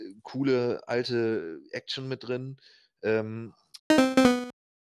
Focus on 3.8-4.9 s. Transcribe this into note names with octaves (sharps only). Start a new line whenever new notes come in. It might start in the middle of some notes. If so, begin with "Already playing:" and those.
D#4
C4
C4
B3